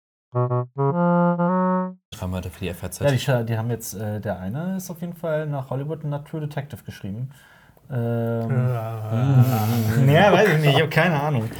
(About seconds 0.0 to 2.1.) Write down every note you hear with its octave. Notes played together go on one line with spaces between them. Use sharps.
B2
B2
C#3
F3
F3
F#3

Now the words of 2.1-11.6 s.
Schreiben wir für die FAZ. Ja, die, die haben jetzt, äh, der eine ist auf jeden Fall nach Hollywood nach True Detective geschrieben. Ähm, ja, weiß ich nicht, ich habe keine Ahnung.